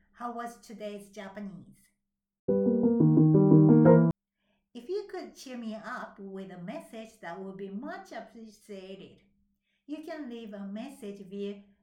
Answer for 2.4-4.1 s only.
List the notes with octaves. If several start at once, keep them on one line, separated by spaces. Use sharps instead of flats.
G3 B4
A#3
A#3
D#3
D#3
G3
D#3
A#3
E3 A#4 C5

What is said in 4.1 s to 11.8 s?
If you could cheer me up with a message, that would be much appreciated. you can leave a message via